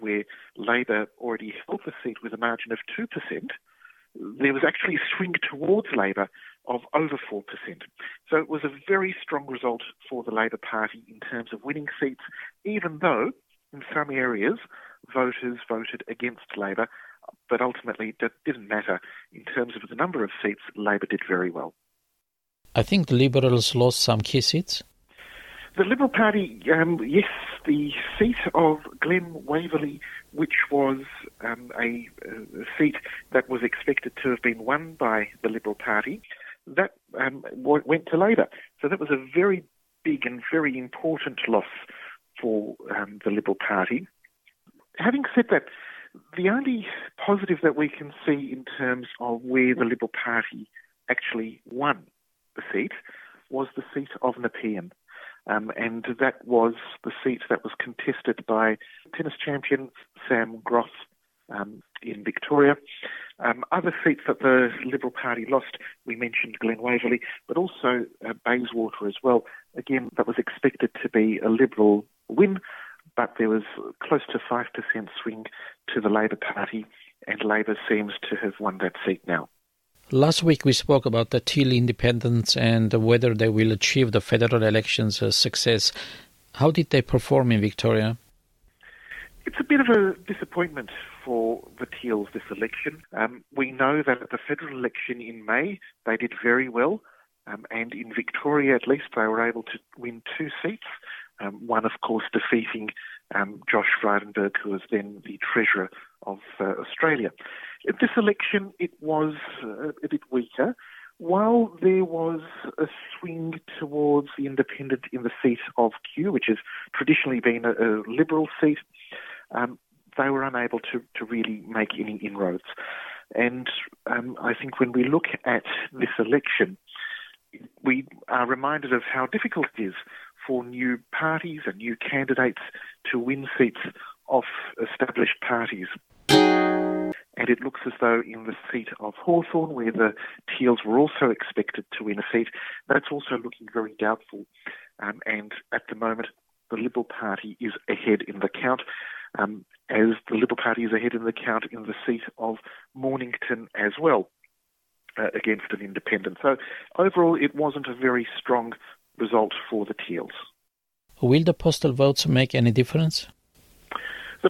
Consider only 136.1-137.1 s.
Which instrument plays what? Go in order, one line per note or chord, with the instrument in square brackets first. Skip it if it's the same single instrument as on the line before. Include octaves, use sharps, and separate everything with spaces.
[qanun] F#3 D#4 G#4 G5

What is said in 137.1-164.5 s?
And it looks as though in the seat of Hawthorn, where the Teals were also expected to win a seat, that's also looking very doubtful. Um, and at the moment, the Liberal Party is ahead in the count, um, as the Liberal Party is ahead in the count in the seat of Mornington as well. Uh, against an independent. So overall, it wasn't a very strong result for the Teals. Will the postal votes make any difference? The